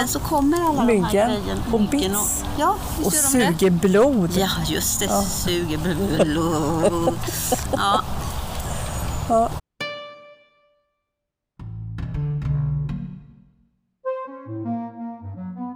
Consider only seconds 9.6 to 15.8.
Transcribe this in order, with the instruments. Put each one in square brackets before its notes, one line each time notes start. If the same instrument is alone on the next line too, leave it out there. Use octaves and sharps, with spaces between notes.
[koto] D5
[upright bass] A1
E2 B2
D3
B1 D3
F#3 A#3
[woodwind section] C5
C#4
A2
A#3
A#3
G2
F#3
B3